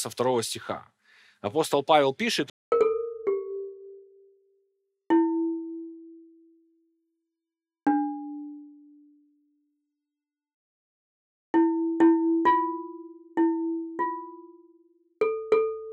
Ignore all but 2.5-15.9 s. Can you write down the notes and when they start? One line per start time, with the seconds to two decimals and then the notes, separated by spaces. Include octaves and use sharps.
2.72 A#4
2.81 A4
3.27 G4
5.10 E4
7.87 D4
11.54 E4
12.00 E4
12.45 F4
13.37 E4
13.99 F4
15.21 A4
15.52 A4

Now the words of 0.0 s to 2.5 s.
со 2 стиха апостол Павел пишет,